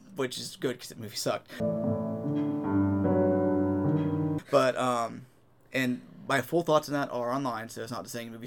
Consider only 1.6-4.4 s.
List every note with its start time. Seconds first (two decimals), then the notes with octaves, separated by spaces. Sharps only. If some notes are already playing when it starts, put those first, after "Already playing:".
Already playing: A2 E3 D5
1.84 A2
2.24 D3
2.64 G2
3.04 F#3 B4
3.45 G2
3.84 D#3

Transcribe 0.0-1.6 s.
which is good because the movie sucked.